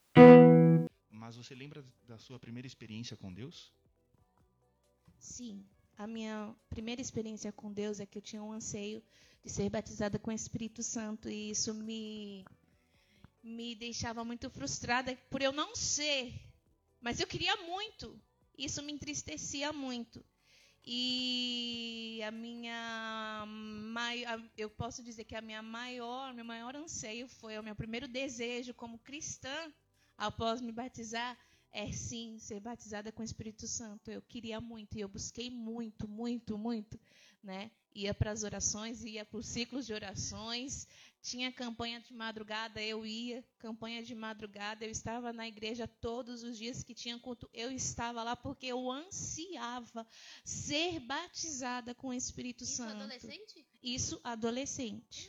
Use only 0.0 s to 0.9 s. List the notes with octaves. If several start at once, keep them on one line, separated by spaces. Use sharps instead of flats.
E3 B3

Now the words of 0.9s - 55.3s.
mas você lembra da sua primeira experiência com Deus? Sim, a minha primeira experiência com Deus é que eu tinha um anseio de ser batizada com o Espírito Santo e isso me me deixava muito frustrada por eu não ser, mas eu queria muito. Isso me entristecia muito. E a minha eu posso dizer que a minha maior, meu maior anseio foi o meu primeiro desejo como cristã após me batizar é sim ser batizada com o Espírito Santo. Eu queria muito e eu busquei muito, muito, muito, né? Ia para as orações, ia para os ciclos de orações, tinha campanha de madrugada, eu ia, campanha de madrugada, eu estava na igreja todos os dias que tinha culto, eu estava lá porque eu ansiava ser batizada com o Espírito Isso Santo. adolescente? Isso adolescente.